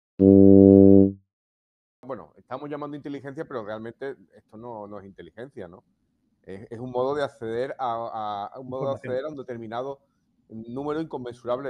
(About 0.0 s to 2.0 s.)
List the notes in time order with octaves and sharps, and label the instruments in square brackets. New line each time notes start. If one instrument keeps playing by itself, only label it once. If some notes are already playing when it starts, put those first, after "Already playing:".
[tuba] G2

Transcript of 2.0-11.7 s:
bueno, estamos llamando inteligencia, pero realmente esto no, no es inteligencia, ¿no? Es, un modo de acceder a, un modo de acceder a un determinado número inconmensurable